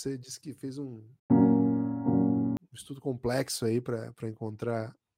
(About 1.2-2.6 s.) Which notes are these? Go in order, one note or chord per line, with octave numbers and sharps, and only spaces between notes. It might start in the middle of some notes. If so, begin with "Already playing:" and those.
A#2 F#3 A#3 C#4
A#2 F#3 A#3 C#4